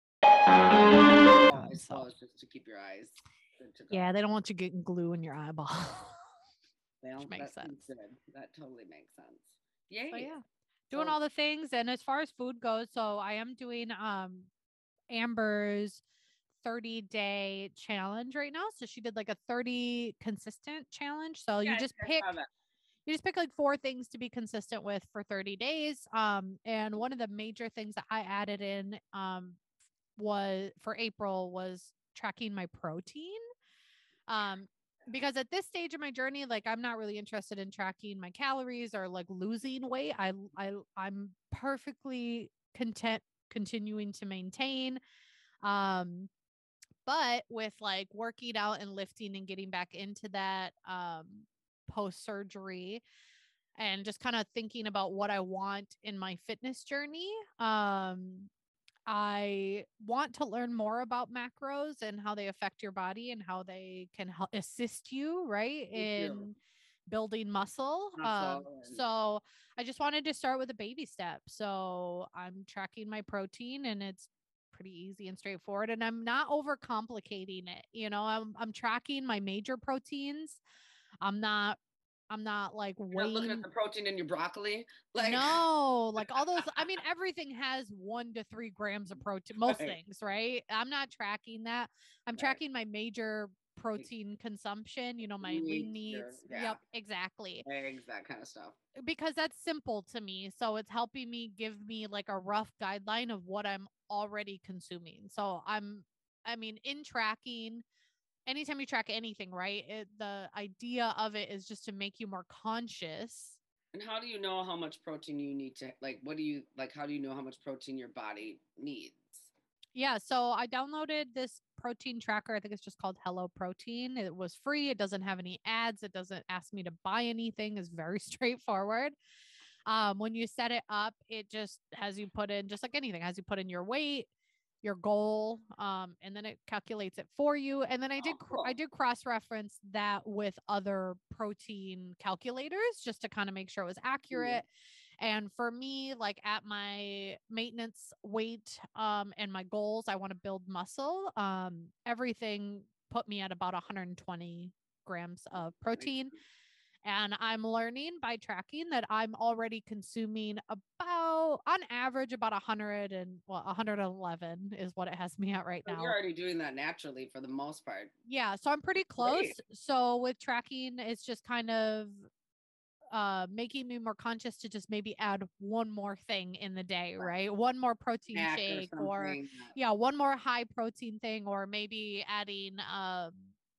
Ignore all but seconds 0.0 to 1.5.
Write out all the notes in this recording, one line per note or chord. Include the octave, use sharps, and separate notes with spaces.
G#5
F#2
G#3
D4
D4
C5